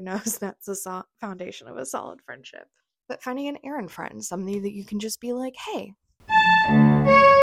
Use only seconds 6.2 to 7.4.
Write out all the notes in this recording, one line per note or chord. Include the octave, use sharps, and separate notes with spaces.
A5
D2
C#5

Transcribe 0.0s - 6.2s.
knows that's the so- foundation of a solid friendship. But finding an errand friend, somebody that you can just be like, hey,